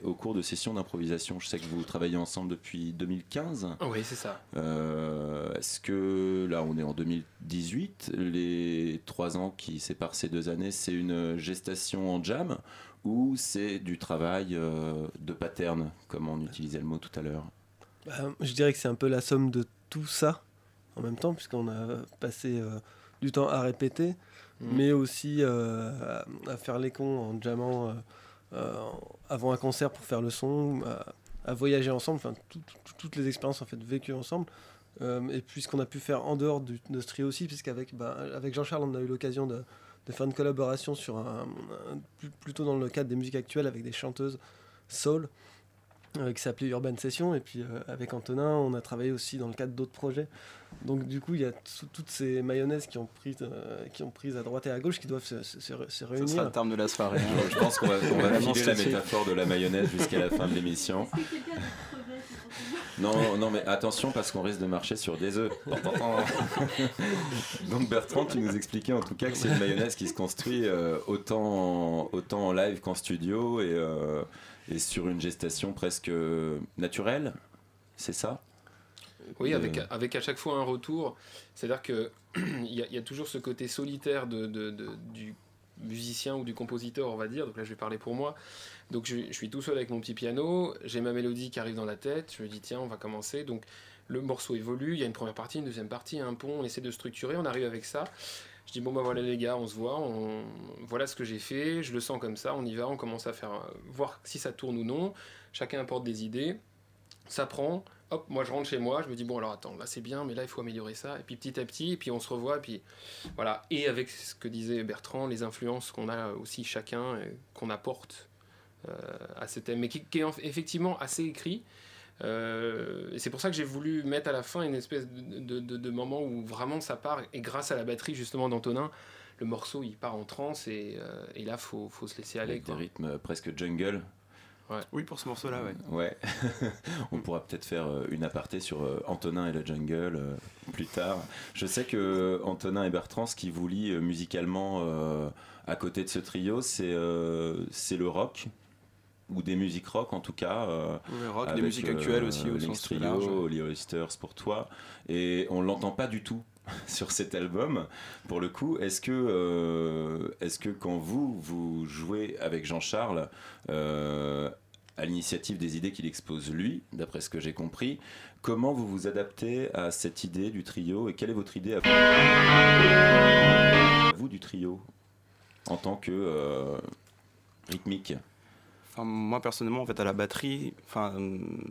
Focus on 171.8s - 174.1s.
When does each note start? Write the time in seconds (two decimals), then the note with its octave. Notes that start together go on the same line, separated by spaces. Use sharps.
171.85 G#3 B3
172.11 A3
172.16 D3 G#3
172.36 G3
172.48 D3 G#3
172.79 F#3 G#3
173.10 B3
173.41 D3
173.73 A#3 D4